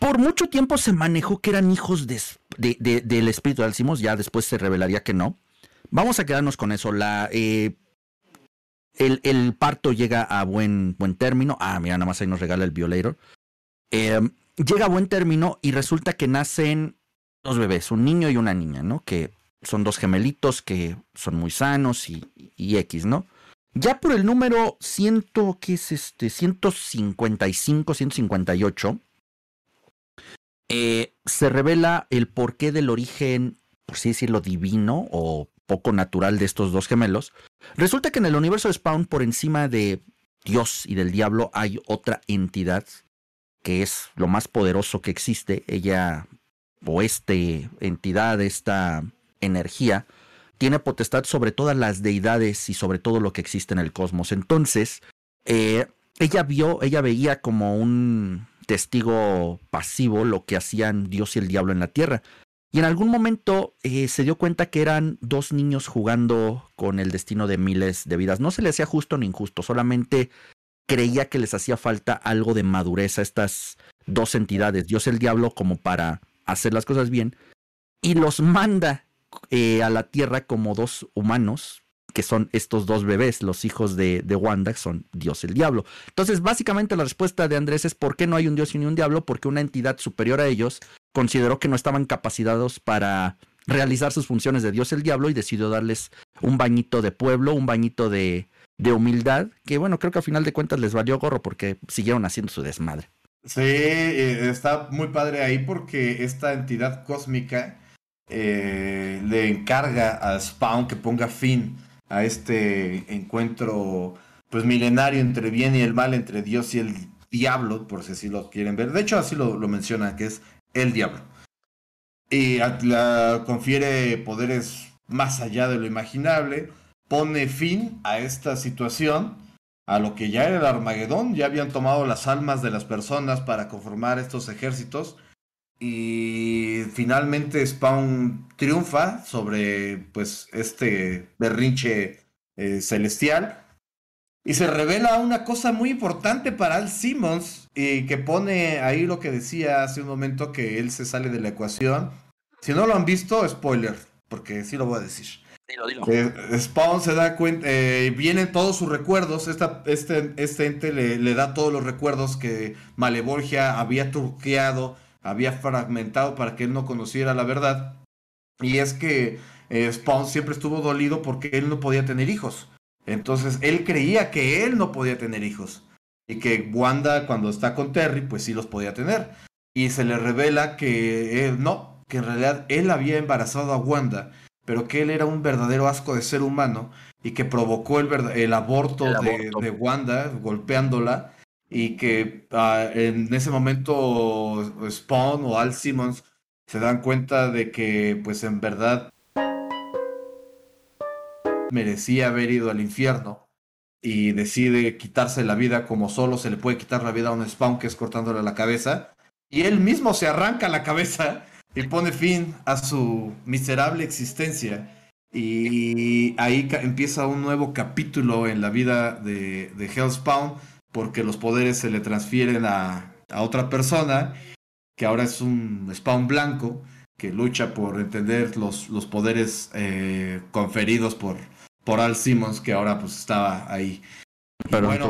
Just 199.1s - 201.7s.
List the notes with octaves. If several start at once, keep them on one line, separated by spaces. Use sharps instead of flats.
C#4 C5 D#5 G#5 A#5 B5
B5
B4 C5
D5
D4 E4 G#4 B4 D#5 G#5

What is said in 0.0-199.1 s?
Por mucho tiempo se manejó que eran hijos de, de, de, del espíritu de Alcimos, ya después se revelaría que no. Vamos a quedarnos con eso. La, eh, el, el, parto llega a buen, buen término. Ah, mira, nada más ahí nos regala el Violator. Eh, llega a buen término y resulta que nacen dos bebés, un niño y una niña, ¿no? Que son dos gemelitos que son muy sanos y, y X, ¿no? Ya por el número 100, ¿qué es este? 155, 158, eh, se revela el porqué del origen, por así decirlo, divino o poco natural de estos dos gemelos. Resulta que en el universo de Spawn, por encima de Dios y del diablo, hay otra entidad que es lo más poderoso que existe. Ella, o esta entidad, esta energía, tiene potestad sobre todas las deidades y sobre todo lo que existe en el cosmos. Entonces, eh, ella vio, ella veía como un testigo pasivo lo que hacían Dios y el diablo en la tierra. Y en algún momento eh, se dio cuenta que eran dos niños jugando con el destino de miles de vidas. No se le hacía justo ni injusto, solamente creía que les hacía falta algo de madurez a estas dos entidades, Dios el diablo, como para hacer las cosas bien. Y los manda eh, a la tierra como dos humanos, que son estos dos bebés, los hijos de, de Wanda, que son Dios el diablo. Entonces, básicamente la respuesta de Andrés es ¿por qué no hay un Dios y ni un diablo? Porque una entidad superior a ellos consideró que no estaban capacitados para realizar sus funciones de Dios el diablo y decidió darles un bañito de pueblo, un bañito de, de humildad, que bueno, creo que al final de cuentas les valió gorro porque siguieron haciendo su desmadre. Sí, eh, está muy padre ahí porque esta entidad cósmica eh, le encarga a Spawn que ponga fin a este encuentro pues milenario entre bien y el mal, entre Dios y el diablo, por si así lo quieren ver. De hecho, así lo, lo menciona, que es el diablo. Y la confiere poderes más allá de lo imaginable, pone fin a esta situación, a lo que ya era el Armagedón, ya habían tomado las almas de las personas para conformar estos ejércitos y finalmente Spawn triunfa sobre pues este berrinche eh, celestial y se revela una cosa muy importante para Al Simmons y que pone ahí lo que decía hace un momento que él se sale de la ecuación. Si no lo han visto, spoiler, porque sí lo voy a decir. Dilo. Eh, Spawn se da cuenta, eh, vienen todos sus recuerdos, esta, este, este ente le, da todos los recuerdos que Malevolgia había truqueado había fragmentado para que él no conociera la verdad. Y es que eh, Spawn siempre estuvo dolido porque él no podía tener hijos. Entonces él creía que él no podía tener hijos. Y que Wanda cuando está con Terry pues sí los podía tener. Y se le revela que él no, que en realidad él había embarazado a Wanda, pero que él era un verdadero asco de ser humano y que provocó el, el aborto, el aborto. De, de Wanda golpeándola y que uh, en ese momento Spawn o Al Simmons se dan cuenta de que pues en verdad